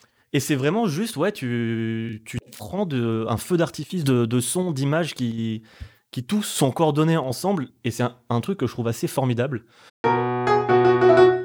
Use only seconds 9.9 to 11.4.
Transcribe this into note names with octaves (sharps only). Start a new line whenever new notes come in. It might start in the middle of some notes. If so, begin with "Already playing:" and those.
B2 A#4
G#4
B2 F#4
F#4
F#4
E4
F#4